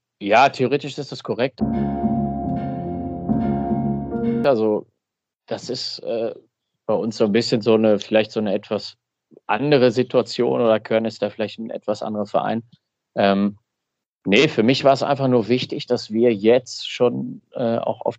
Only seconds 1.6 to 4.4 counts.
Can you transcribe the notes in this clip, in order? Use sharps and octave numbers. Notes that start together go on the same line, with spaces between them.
C#2
C#2
F2
F2
C#2
C#2
A#3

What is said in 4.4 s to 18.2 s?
Also das ist äh, bei uns so ein bisschen so eine, vielleicht so eine etwas andere Situation oder Köln ist da vielleicht ein etwas anderer Verein. Ähm, Nee, für mich war es einfach nur wichtig, dass wir jetzt schon äh, auch auf